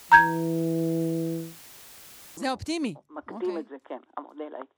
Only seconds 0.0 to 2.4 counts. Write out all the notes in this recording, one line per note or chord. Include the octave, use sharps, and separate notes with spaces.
E3 A#5 G6 G#6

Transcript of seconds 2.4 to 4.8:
זה אופטימי. מקדים okay. אוקיי. את זה, כן, המודל